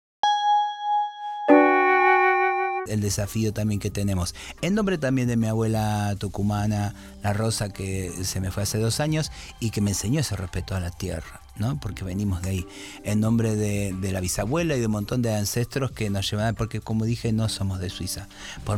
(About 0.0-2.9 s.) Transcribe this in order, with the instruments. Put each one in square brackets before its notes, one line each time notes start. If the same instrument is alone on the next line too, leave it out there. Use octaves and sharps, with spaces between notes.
[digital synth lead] G#5
[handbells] D4 B4 D5 [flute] F#4 [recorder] G5